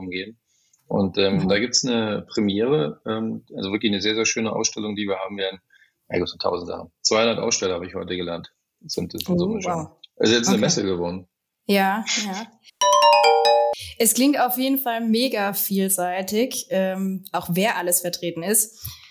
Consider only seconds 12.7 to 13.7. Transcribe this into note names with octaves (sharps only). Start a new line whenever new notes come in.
D5 B5
C6
D5 A#5
G#5
A#4 G5
D5 G#5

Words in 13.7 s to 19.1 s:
Es klingt auf jeden Fall mega vielseitig, ähm, auch wer alles vertreten ist.